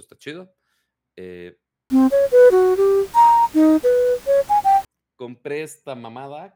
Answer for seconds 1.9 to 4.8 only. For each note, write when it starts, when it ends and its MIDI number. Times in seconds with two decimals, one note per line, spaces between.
1.91 2.07 60
2.11 2.25 73
2.32 2.48 71
2.51 2.76 66
2.77 3.01 67
3.15 3.45 82
3.54 3.77 63
3.84 4.14 71
4.27 4.41 73
4.49 4.59 80
4.64 4.77 79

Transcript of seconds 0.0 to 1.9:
está chido. Eh,